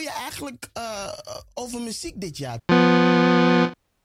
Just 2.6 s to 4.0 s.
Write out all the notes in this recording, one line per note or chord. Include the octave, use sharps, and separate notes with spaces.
F3 B3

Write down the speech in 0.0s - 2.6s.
je eigenlijk uh, over muziek dit jaar